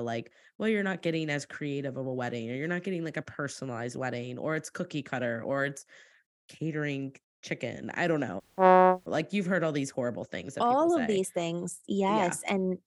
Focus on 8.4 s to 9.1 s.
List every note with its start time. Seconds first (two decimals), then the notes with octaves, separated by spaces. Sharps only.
8.60 F#3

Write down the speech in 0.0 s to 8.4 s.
like well you're not getting as creative of a wedding or you're not getting like a personalized wedding or it's cookie cutter or it's catering chicken. I don't know.